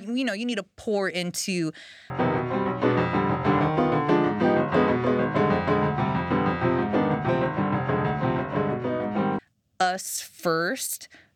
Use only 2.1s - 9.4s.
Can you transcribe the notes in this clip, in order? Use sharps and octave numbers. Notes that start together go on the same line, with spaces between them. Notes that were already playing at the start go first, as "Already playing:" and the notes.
Already playing: F1
F2 C3 D#3 B3
B2
G3 C4
B1
B2 G#3 B3 D4
F2
D3 G3
F1
D#2 D3 G3 D4
D#3
B3 F4
D3
F3 G#3 D4
G#2
F3 B3 D#4 G4
G1
F2 D3 G#3 B3
B2
G#3 B3
G#1
G2 D3 G#3
F2
D3 G#3
D2
C3 G3
F2
D3 G3 B3
F2
C3 F3 C4
G#2
D#3 B3 D4
D2
C3 F3 C4
G#1
G2 D3 G3
F1
F2 D3 G#3
D2
C3 F3 C4
G1
G2 D3 G#3
B2
B3 D#4
G#2
D#3 G3 C4